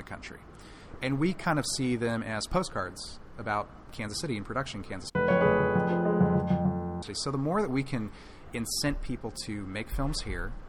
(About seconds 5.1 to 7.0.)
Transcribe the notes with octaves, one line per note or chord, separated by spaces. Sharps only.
F1 B4
F2 C#5
F1 G#4 B4
F1
F2
F3
G#3
F2
F2
F2
F2